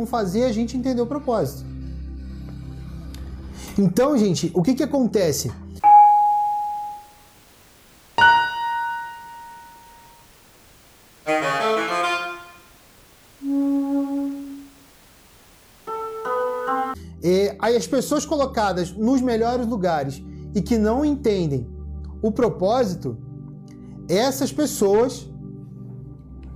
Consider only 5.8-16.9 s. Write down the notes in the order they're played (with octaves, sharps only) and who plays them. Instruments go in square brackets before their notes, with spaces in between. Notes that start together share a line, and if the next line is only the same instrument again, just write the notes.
[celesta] G#5
[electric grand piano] A#5 F#6
[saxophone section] D#3
C#3
A3
E3
F3
F4
[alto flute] C#4
[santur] A4
B3
C4